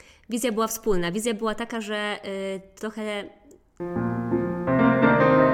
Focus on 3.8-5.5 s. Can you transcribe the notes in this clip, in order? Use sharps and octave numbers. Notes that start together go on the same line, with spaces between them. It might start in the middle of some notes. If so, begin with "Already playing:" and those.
Already playing: F3
A#2
F3
C3 C4
A#3
C4
D#3 A#3 D4
C4 D#4
C3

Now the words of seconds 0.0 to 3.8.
Wizja była wspólna. Wizja była taka, że y, trochę